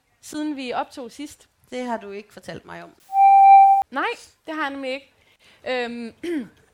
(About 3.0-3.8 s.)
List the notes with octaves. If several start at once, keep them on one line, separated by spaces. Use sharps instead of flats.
G5